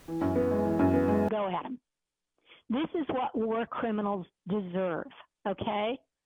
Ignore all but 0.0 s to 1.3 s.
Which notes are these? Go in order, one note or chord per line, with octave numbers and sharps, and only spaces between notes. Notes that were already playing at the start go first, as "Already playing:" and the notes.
E3
F#2
B3
G#3
E3
F#2
B3
G#3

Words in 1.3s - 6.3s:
go at him. This is what war criminals deserve, okay?